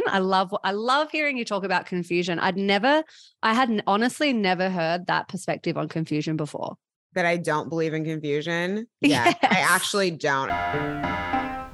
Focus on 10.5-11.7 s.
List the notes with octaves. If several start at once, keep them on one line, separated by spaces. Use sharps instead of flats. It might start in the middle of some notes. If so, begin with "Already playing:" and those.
Already playing: F2 F5
D3
F2
C4